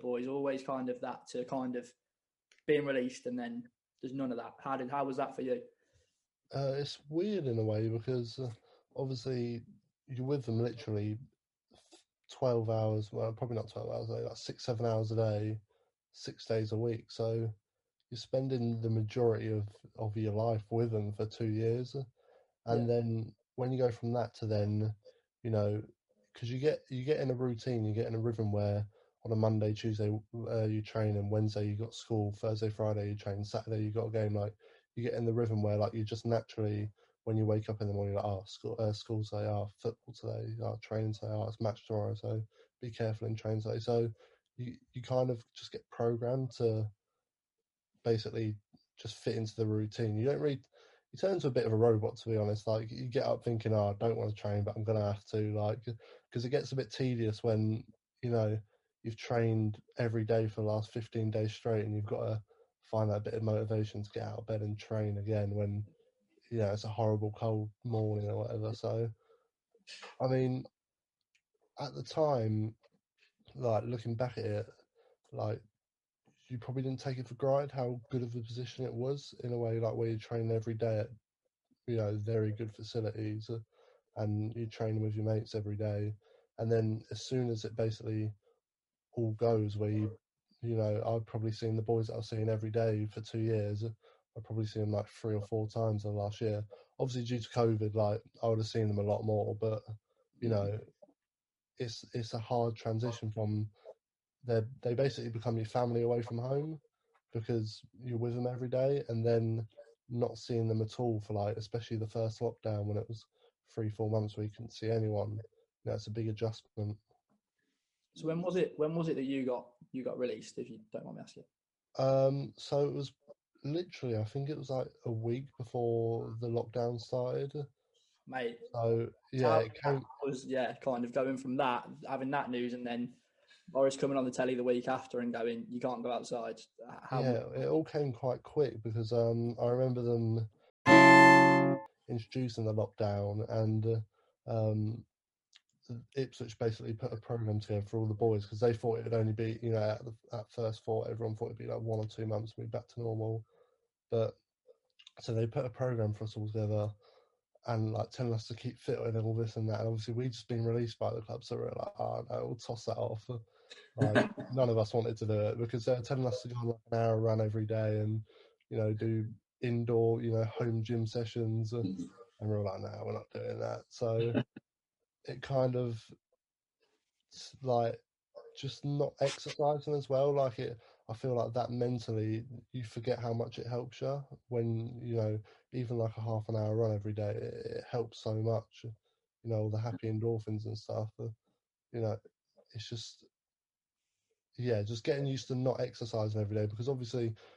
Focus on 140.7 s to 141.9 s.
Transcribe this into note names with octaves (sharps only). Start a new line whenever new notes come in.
C#3 F#3 E4 A5 C6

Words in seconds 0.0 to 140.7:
boys, always kind of that to kind of being released and then there's none of that? How did how was that for you? Uh, it's weird in a way because uh, obviously you're with them literally 12 hours, well, probably not 12 hours a day, like six, seven hours a day, six days a week. So you're spending the majority of, of your life with them for two years. And yeah. then when you go from that to then, you know, because you get you get in a routine, you get in a rhythm where on a Monday, Tuesday uh, you train, and Wednesday you got school, Thursday, Friday you train, Saturday you got a game. Like you get in the rhythm where like you just naturally when you wake up in the morning, like, oh, school, uh, school today, oh, football today, oh, training today, oh, it's match tomorrow, so be careful in training today. So you, you kind of just get programmed to basically just fit into the routine. You don't really, you turn into a bit of a robot to be honest. Like you get up thinking, "Oh, I don't want to train, but I'm gonna have to." Like because it gets a bit tedious when you know you've trained every day for the last 15 days straight, and you've got to find that bit of motivation to get out of bed and train again when you know it's a horrible cold morning or whatever. So, I mean, at the time, like looking back at it, like you probably didn't take it for granted how good of a position it was in a way, like where you train every day at you know very good facilities, uh, and you train with your mates every day, and then as soon as it basically all goes, where you you know I've probably seen the boys that I've seen every day for two years. I've probably seen them like three or four times in the last year. Obviously, due to COVID, like I would have seen them a lot more, but you know, it's it's a hard transition from they they basically become your family away from home because you're with them every day, and then not seeing them at all for like especially the first lockdown when it was three four months where you couldn't see anyone. You know, it's a big adjustment. So when was it? When was it that you got you got released? If you don't mind me asking. Um, so it was literally, I think it was like a week before the lockdown started. Mate, So yeah, it came. was yeah, kind of going from that, having that news, and then Boris coming on the telly the week after and going, "You can't go outside." How, Yeah, it all came quite quick because um, I remember them